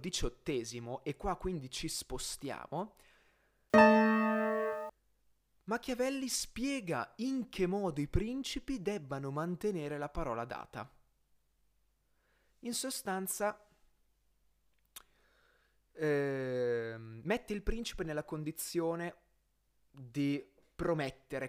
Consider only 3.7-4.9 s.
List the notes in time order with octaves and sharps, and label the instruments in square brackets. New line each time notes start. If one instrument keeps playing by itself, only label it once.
[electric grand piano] A3 [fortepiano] D#5 A5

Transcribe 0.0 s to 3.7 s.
diciottesimo, e qua quindi ci spostiamo,